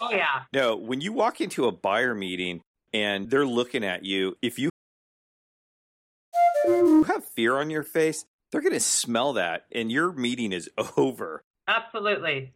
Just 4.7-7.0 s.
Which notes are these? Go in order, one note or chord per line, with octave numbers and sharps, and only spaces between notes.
F5
D5
F4
D#4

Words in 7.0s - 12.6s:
have fear on your face, they're going to smell that and your meeting is over. Absolutely.